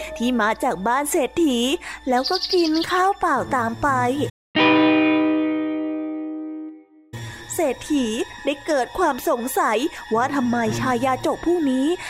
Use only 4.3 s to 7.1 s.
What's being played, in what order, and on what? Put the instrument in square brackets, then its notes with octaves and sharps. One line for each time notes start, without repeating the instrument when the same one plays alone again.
[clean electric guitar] D#4 G4 B4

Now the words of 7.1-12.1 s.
เศรษฐีได้เกิดความสงสัยว่าทำไมชายาจกผู้นี้